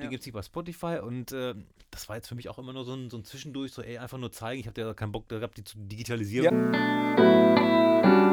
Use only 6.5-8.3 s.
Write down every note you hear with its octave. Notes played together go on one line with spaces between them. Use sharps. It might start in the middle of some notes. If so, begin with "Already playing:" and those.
Already playing: B2 F#3 A3
D4
A2 F#3 B3 E4 F#4 B4
D4
E4
G3 C#4 D4 F#4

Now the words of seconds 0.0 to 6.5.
den gibt es nicht bei Spotify und äh, das war jetzt für mich auch immer nur so ein, so ein Zwischendurch, so ey, einfach nur zeigen, ich habe ja keinen Bock gehabt, die zu digitalisieren Ja.